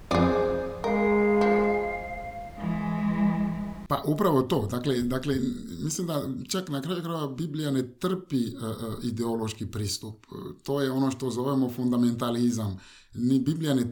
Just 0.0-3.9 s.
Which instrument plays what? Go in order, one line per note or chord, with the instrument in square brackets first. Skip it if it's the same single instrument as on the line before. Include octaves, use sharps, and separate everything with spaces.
[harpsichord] F2 C4 D#6 [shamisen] G#4 D5 [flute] C5
[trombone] G#3 [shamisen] A#4 [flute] F5
[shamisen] F3
[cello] E3 G#3